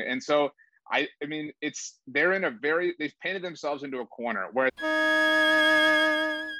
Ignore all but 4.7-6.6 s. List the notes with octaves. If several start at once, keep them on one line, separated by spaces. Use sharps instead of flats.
D#4 G#6